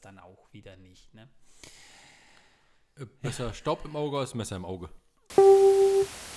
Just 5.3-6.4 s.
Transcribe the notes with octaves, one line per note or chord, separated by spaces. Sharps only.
G4